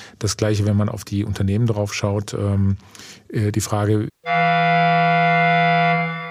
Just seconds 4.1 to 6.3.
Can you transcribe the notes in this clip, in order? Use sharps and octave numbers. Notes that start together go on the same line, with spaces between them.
E3 F5